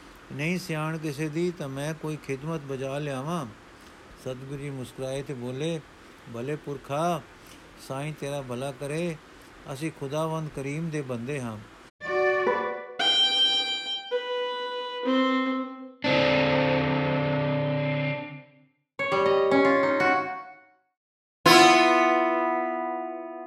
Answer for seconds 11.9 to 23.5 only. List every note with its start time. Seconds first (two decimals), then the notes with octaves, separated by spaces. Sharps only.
12.03 F#4 D5
12.46 B4
12.99 G5
14.11 B4
15.05 C4
16.04 D3 C4 D4
18.99 C#5
19.12 G3
19.26 D#5
19.51 C#4
19.65 F4
19.83 D#4
20.00 F#4
21.46 B3 E4 F4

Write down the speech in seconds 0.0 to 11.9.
ਨਹੀਂ ਸਿਆਣ ਕਿਸੇ ਦੀ ਤਾਂ ਮੈਂ ਕੋਈ ਖਿਦਮਤ ਬਜਾ ਲਿਆਵਾਂ। ਸਤਿਗੁਰੂ ਜੀ ਮੁਸਕਰਾਏ ਤੇ ਬੋਲੇ, ਭਲੇ ਪੁਰਖਾ, ਸਾਈਂ ਤੇਰਾ ਭਲਾ ਕਰੇ, ਅਸੀਂ ਖੁਦਾਵੰਦ ਕਰੀਮ ਦੇ ਬੰਦੇ ਹਾਂ।